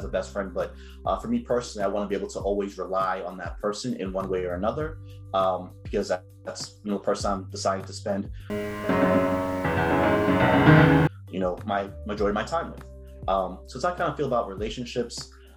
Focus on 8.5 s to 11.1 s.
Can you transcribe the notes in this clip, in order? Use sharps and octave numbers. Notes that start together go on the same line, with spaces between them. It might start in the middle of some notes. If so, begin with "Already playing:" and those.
Already playing: G#2 G#3
G#3
F#2 F#3
F#2 F#3
F#2 F#3
E2 E3
E2 E3
F#2 F#3
G#2 G#3
F#2 F#3
B1 B2
C#2 C#3
D#2 D#3
E2 E3
C#3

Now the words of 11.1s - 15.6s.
you know, my majority of my time with. Um, so it's how I kind of feel about relationships.